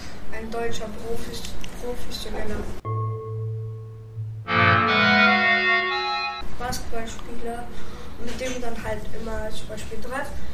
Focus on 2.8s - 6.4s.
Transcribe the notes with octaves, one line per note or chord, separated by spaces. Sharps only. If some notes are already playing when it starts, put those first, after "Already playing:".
A2
G2 A#2 F3 A#3 A4
G#3 B4 E5 F#5 F6
F#4 F5
G#5 E6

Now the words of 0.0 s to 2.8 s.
ein deutscher Profi, professioneller